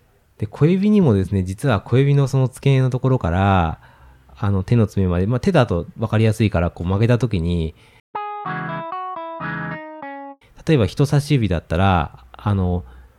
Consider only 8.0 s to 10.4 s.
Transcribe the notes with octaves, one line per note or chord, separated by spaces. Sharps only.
G#4
E2 C#3 E3 G#3 F#4
E4
F#4
E4
E2 C#3 E3 G#3 D#4
D#4
C#4